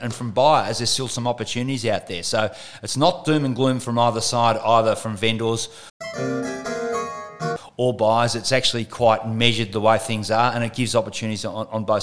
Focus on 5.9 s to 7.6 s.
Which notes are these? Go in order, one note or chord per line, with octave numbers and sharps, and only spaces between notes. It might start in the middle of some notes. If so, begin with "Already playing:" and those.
E5 C6
C3 A#3 D5
G4 E5 G#5
A#3 B3 F4 G#4 A#4 E5
G#4 C#5 D#5
D#3 A#3 F4 F#4